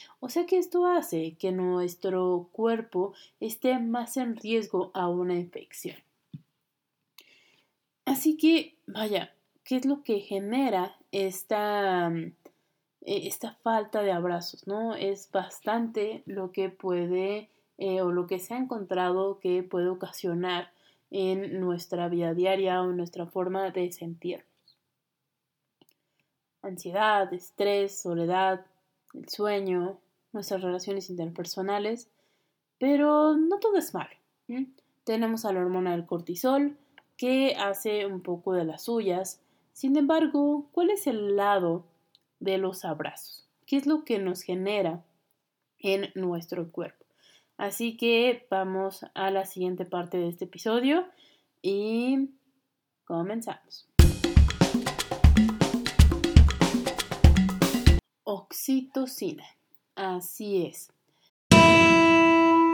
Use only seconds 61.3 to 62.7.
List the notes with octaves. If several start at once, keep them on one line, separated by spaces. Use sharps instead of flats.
E4